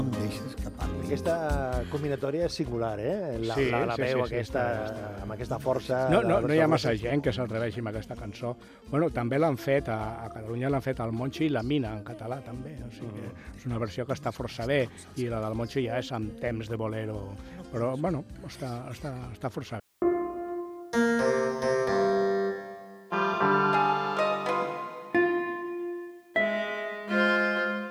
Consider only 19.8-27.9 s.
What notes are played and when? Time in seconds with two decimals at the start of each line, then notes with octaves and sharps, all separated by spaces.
20.02 F4
20.93 A#3
21.19 C3
21.62 C3
21.87 G2
23.12 F3 G3 A3 F4
23.41 D3 G3 A4 F5
23.73 D4 G#4
24.17 F4 D#5
24.46 B3 F4
25.15 F4
26.36 G#3 E5
27.08 G#3 F4 C5